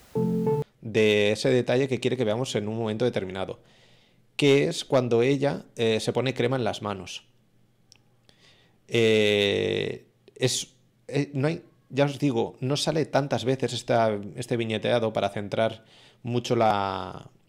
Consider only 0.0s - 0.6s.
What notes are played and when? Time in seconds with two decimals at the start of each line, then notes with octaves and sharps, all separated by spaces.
0.15 C3 F3 A3 A4
0.46 D3 A4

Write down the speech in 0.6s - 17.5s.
de ese detalle que quiere que veamos en un momento determinado. Que es cuando ella eh, se pone crema en las manos. Eh, eh, no hay, ya os digo, no sale tantas veces este viñeteado para centrar mucho la,